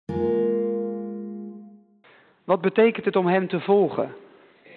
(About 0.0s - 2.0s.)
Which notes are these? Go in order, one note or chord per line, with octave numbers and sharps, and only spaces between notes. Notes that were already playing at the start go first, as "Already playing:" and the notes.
G#3 A#3 F4 A#4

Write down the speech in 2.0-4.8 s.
Wat betekent het om Hem te volgen?